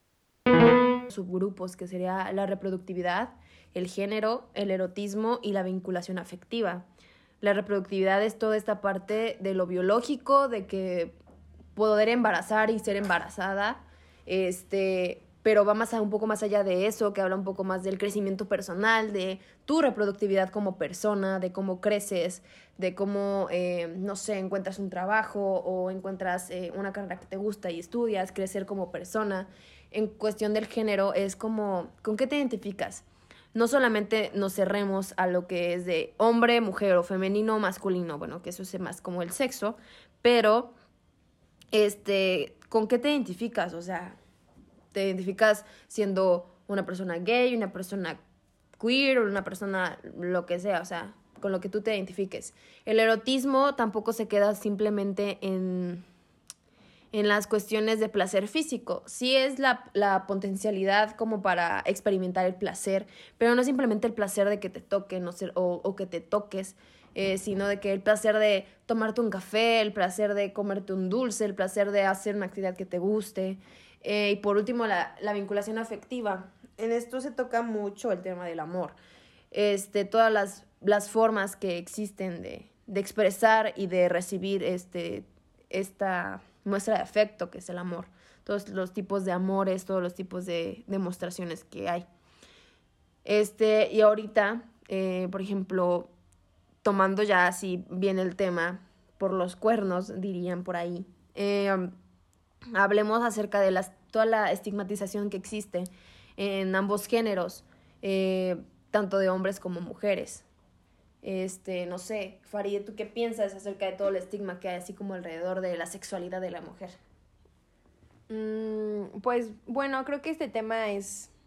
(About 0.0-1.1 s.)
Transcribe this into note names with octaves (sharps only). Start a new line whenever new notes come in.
B3
E3
A#3
B3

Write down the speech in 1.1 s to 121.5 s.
subgrupos, que sería la reproductividad, el género, el erotismo y la vinculación afectiva. La reproductividad es toda esta parte de lo biológico, de que poder embarazar y ser embarazada, este, pero va más a, un poco más allá de eso, que habla un poco más del crecimiento personal, de tu reproductividad como persona, de cómo creces, de cómo, eh, no sé, encuentras un trabajo o encuentras eh, una carrera que te gusta y estudias, crecer como persona. En cuestión del género es como, ¿con qué te identificas? No solamente nos cerremos a lo que es de hombre, mujer o femenino masculino, bueno, que eso es más como el sexo, pero, este, ¿con qué te identificas? O sea, te identificas siendo una persona gay, una persona queer o una persona lo que sea, o sea, con lo que tú te identifiques. El erotismo tampoco se queda simplemente en, en las cuestiones de placer físico. Sí es la, la, potencialidad como para experimentar el placer, pero no simplemente el placer de que te toquen o, o, o que te toques, eh, sino de que el placer de tomarte un café, el placer de comerte un dulce, el placer de hacer una actividad que te guste. Eh, y por último, la, la, vinculación afectiva. En esto se toca mucho el tema del amor. Este, todas las, las formas que existen de, de, expresar y de recibir este, esta muestra de afecto que es el amor. Todos los tipos de amores, todos los tipos de demostraciones que hay. Este, y ahorita, eh, por ejemplo, tomando ya así bien el tema, por los cuernos, dirían por ahí. Eh, hablemos acerca de las, toda la estigmatización que existe en ambos géneros, eh, tanto de hombres como mujeres. Este, no sé, Farid, ¿tú qué piensas acerca de todo el estigma que hay así como alrededor de la sexualidad de la mujer? Mm, pues bueno, creo que este tema es